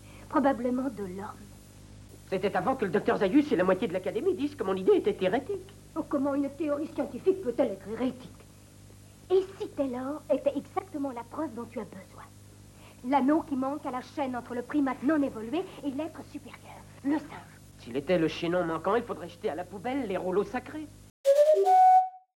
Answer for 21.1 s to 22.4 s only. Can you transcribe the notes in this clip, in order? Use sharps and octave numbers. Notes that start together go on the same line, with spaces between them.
C#5
D5
D#5
G4
F#5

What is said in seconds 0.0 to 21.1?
probablement de l'homme. C'était avant que le docteur Zayus et la moitié de l'Académie disent que mon idée était hérétique. Oh, comment une théorie scientifique peut-elle être hérétique Et si Taylor était exactement la preuve dont tu as besoin L'anneau qui manque à la chaîne entre le primate non évolué et l'être supérieur, le singe. S'il était le chaînon manquant, il faudrait jeter à la poubelle les rouleaux sacrés.